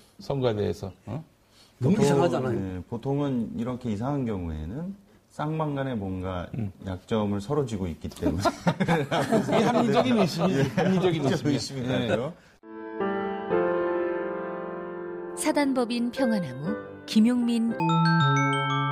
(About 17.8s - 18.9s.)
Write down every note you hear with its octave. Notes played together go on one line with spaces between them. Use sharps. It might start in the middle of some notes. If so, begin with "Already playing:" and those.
Already playing: E3 A5
E6
G6
C#3 E6
C#7
G7
D6